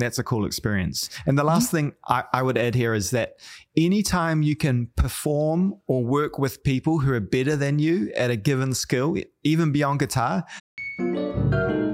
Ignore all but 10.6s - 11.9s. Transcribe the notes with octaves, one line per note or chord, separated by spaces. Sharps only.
C#7
F#3 B3 F4
D4 A4 C#5 D5
C2 A2 C#3 F#3
F#4 A#4 E5 F6 G6
A#2 G#3 D#4 A4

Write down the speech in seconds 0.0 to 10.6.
That's a cool experience. And the last mm-hmm. thing I, I would add here is that anytime you can perform or work with people who are better than you at a given skill, even beyond guitar,